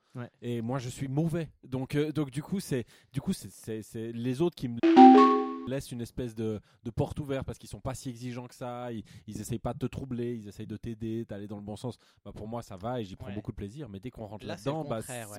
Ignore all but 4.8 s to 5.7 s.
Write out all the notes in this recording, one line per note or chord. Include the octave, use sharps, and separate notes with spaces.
E4
C4 F#4 G5
G#4 C#6